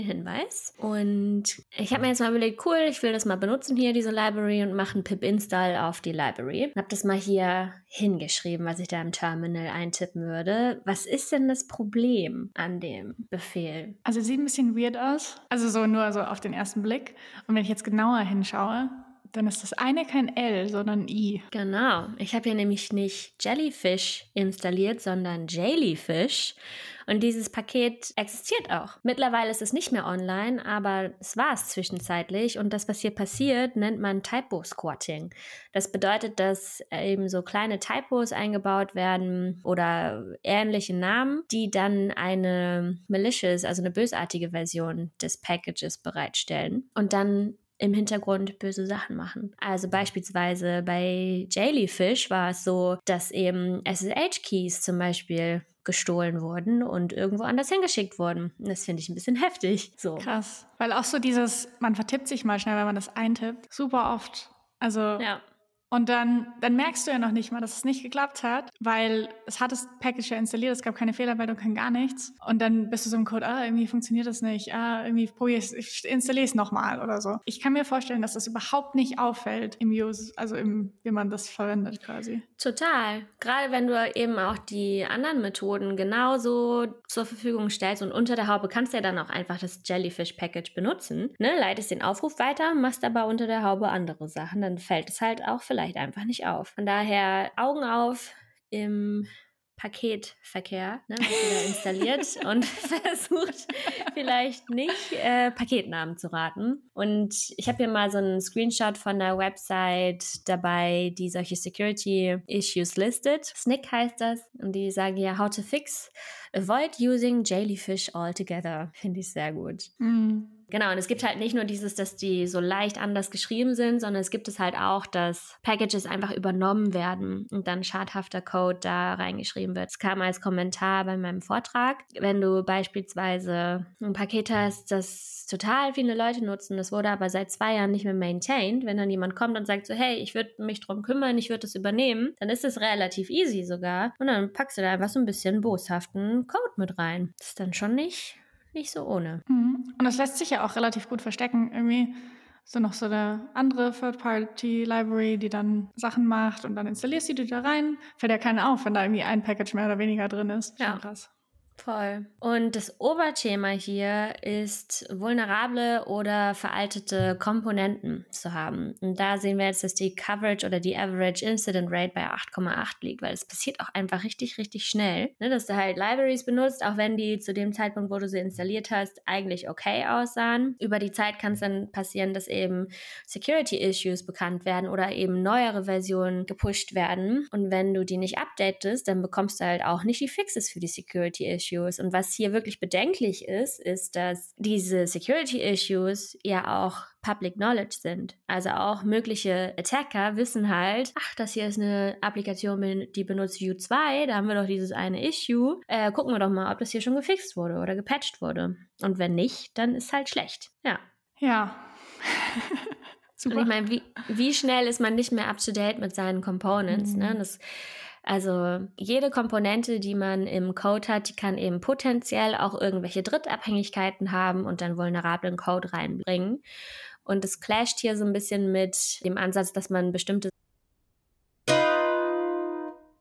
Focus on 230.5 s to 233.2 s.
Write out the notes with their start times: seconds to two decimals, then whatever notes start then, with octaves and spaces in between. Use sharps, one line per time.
231.68 D#4 F4 B4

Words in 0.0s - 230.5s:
Hinweis. Und ich habe mir jetzt mal überlegt, cool, ich will das mal benutzen hier, diese Library, und mache einen pip-install auf die Library. Habe das mal hier hingeschrieben, was ich da im Terminal eintippen würde. Was ist denn das Problem an dem Befehl? Also sieht ein bisschen weird aus. Also so nur so auf den ersten Blick. Und wenn ich jetzt genauer hinschaue, dann ist das eine kein L, sondern I. Genau. Ich habe hier nämlich nicht Jellyfish installiert, sondern Jellyfish. Und dieses Paket existiert auch. Mittlerweile ist es nicht mehr online, aber es war es zwischenzeitlich. Und das, was hier passiert, nennt man Typo-Squatting. Das bedeutet, dass eben so kleine Typos eingebaut werden oder ähnliche Namen, die dann eine malicious, also eine bösartige Version des Packages bereitstellen. Und dann im Hintergrund böse Sachen machen. Also beispielsweise bei Jellyfish war es so, dass eben SSH-Keys zum Beispiel gestohlen wurden und irgendwo anders hingeschickt wurden. Das finde ich ein bisschen heftig. So. Krass. Weil auch so dieses, man vertippt sich mal schnell, wenn man das eintippt, super oft. Also ja. Und dann, dann merkst du ja noch nicht mal, dass es nicht geklappt hat, weil es hat das Package ja installiert, es gab keine Fehlermeldung, kein gar nichts. Und dann bist du so im Code, ah, irgendwie funktioniert das nicht, ah, irgendwie probier ich installiere es nochmal oder so. Ich kann mir vorstellen, dass das überhaupt nicht auffällt im Use, also im, wie man das verwendet quasi. Total. Gerade wenn du eben auch die anderen Methoden genauso zur Verfügung stellst und unter der Haube kannst du ja dann auch einfach das Jellyfish Package benutzen, ne, leitest den Aufruf weiter, machst aber unter der Haube andere Sachen, dann fällt es halt auch vielleicht einfach nicht auf. Von daher Augen auf im Paketverkehr, ne, da installiert und versucht vielleicht nicht äh, Paketnamen zu raten. Und ich habe hier mal so einen Screenshot von der Website dabei, die solche Security Issues listet. Snick heißt das und die sagen ja How to fix, avoid using jellyfish altogether. Finde ich sehr gut. Mhm. Genau, und es gibt halt nicht nur dieses, dass die so leicht anders geschrieben sind, sondern es gibt es halt auch, dass Packages einfach übernommen werden und dann schadhafter Code da reingeschrieben wird. Es kam als Kommentar bei meinem Vortrag. Wenn du beispielsweise ein Paket hast, das total viele Leute nutzen, das wurde aber seit zwei Jahren nicht mehr maintained, wenn dann jemand kommt und sagt so, hey, ich würde mich drum kümmern, ich würde das übernehmen, dann ist es relativ easy sogar. Und dann packst du da einfach so ein bisschen boshaften Code mit rein. Das ist dann schon nicht nicht so ohne. Mhm. Und das lässt sich ja auch relativ gut verstecken. Irgendwie so noch so eine andere Third-Party-Library, die dann Sachen macht und dann installierst du die da rein. Fällt ja keiner auf, wenn da irgendwie ein Package mehr oder weniger drin ist. Ja. krass. Voll. Und das Oberthema hier ist, vulnerable oder veraltete Komponenten zu haben. Und da sehen wir jetzt, dass die Coverage oder die Average Incident Rate bei 8,8 liegt, weil es passiert auch einfach richtig, richtig schnell, ne, dass du halt Libraries benutzt, auch wenn die zu dem Zeitpunkt, wo du sie installiert hast, eigentlich okay aussahen. Über die Zeit kann es dann passieren, dass eben Security Issues bekannt werden oder eben neuere Versionen gepusht werden. Und wenn du die nicht updatest, dann bekommst du halt auch nicht die Fixes für die Security Issues. Issues. Und was hier wirklich bedenklich ist, ist, dass diese Security Issues ja auch Public Knowledge sind. Also auch mögliche Attacker wissen halt, ach, das hier ist eine Applikation, die benutzt Vue 2, da haben wir doch dieses eine Issue. Äh, gucken wir doch mal, ob das hier schon gefixt wurde oder gepatcht wurde. Und wenn nicht, dann ist halt schlecht. Ja. Ja. Super. Und ich meine, wie, wie schnell ist man nicht mehr up to date mit seinen Components? Mhm. Ne? Das also jede Komponente, die man im Code hat, die kann eben potenziell auch irgendwelche Drittabhängigkeiten haben und dann vulnerablen Code reinbringen. Und es clasht hier so ein bisschen mit dem Ansatz, dass man bestimmte